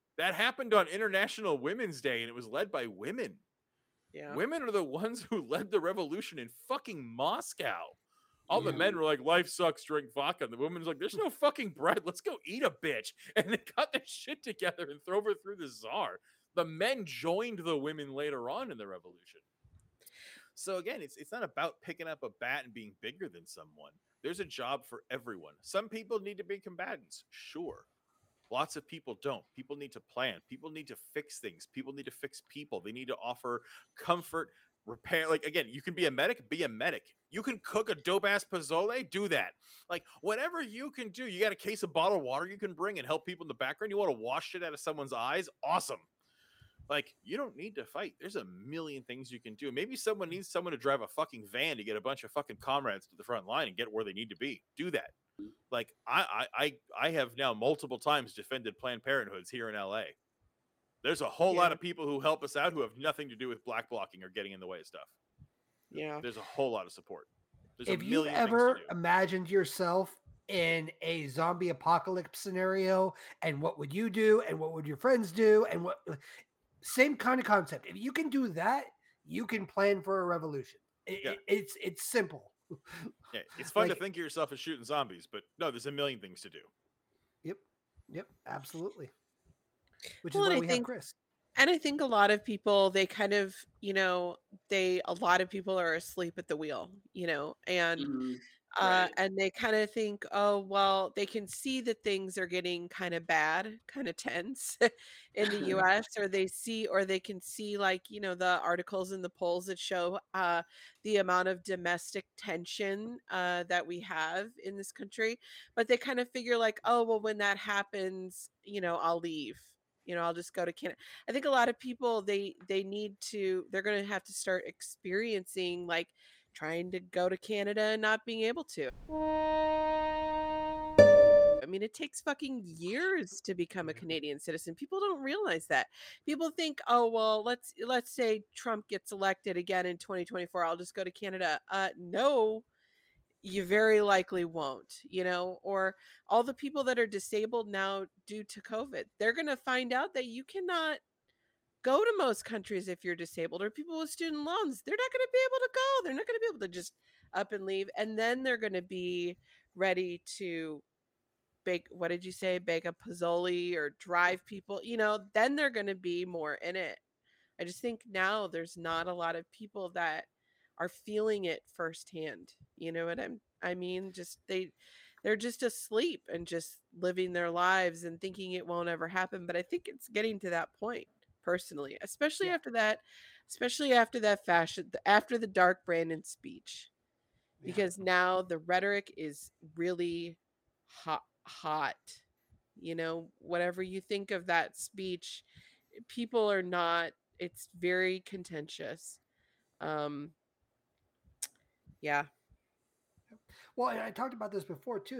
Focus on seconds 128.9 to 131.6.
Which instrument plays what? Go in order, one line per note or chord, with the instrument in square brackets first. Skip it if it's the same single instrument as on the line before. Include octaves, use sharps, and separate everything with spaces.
[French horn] D#4
[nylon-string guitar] D5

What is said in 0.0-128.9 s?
That happened on International Women's Day, and it was led by women. Yeah. Women are the ones who led the revolution in fucking Moscow. All the men were like, "Life sucks, drink vodka." And the woman's like, "There's no fucking bread. Let's go eat a bitch." And they got their shit together and throw her through the czar. The men joined the women later on in the revolution. So again, it's it's not about picking up a bat and being bigger than someone. There's a job for everyone. Some people need to be combatants, sure. Lots of people don't. People need to plan. People need to fix things. People need to fix people. They need to offer comfort, repair. Like again, you can be a medic, be a medic. You can cook a dope ass pozole, do that. Like whatever you can do. You got a case of bottled water you can bring and help people in the background. You want to wash it out of someone's eyes? Awesome. Like you don't need to fight. There's a million things you can do. Maybe someone needs someone to drive a fucking van to get a bunch of fucking comrades to the front line and get where they need to be. Do that. Like I I I have now multiple times defended Planned Parenthoods here in LA. There's a whole Yeah. lot of people who help us out who have nothing to do with black blocking or getting in the way of stuff. Yeah. There's a whole lot of support. There's if you million things ever imagined yourself in a zombie apocalypse scenario and what would you do and what would your friends do and what same kind of concept if you can do that you can plan for a revolution It- Yeah. it- it's it's simple Yeah, it's fun like- to think of yourself as shooting zombies, but no, there's a million things to do. yep yep absolutely which Well, is and why I we think- have chris And I think a lot of people, they kind of, you know, they, a lot of people are asleep at the wheel, you know, and, Mhm. uh, Right. and they kind of think, oh, well, they can see that things are getting kind of bad, kind of tense in the US, or they see, or they can see like, you know, the articles and the polls that show uh, the amount of domestic tension uh, that we have in this country. But they kind of figure like, oh, well, when that happens, you know, I'll leave. You know, I'll just go to Canada. I think a lot of people they they need to they're going to have to start experiencing like trying to go to Canada and not being able to.